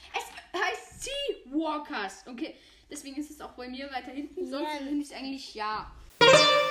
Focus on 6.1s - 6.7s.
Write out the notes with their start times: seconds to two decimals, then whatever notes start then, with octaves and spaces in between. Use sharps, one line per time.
6.21 A#4
6.27 C5
6.33 D5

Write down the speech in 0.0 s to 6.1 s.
Es heißt Seawalkers. Okay, deswegen ist es auch bei mir weiter hinten. Sonst finde ich es eigentlich, ja.